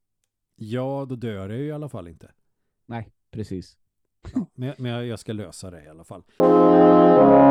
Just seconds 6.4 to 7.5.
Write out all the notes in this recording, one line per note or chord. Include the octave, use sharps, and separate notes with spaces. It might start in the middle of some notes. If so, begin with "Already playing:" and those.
Already playing: F3 C4 D#4 G#4
C#3 G#3 C#4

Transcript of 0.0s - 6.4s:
Ja, då dör jag ju i alla fall inte. Nej, precis. Ja, men men jag, jag ska lösa det i alla fall.